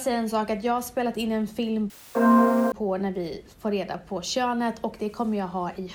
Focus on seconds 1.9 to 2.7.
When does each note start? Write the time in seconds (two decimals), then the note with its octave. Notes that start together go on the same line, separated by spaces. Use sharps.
2.15 C3 A#3 C5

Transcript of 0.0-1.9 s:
säga en sak, att jag har spelat in en film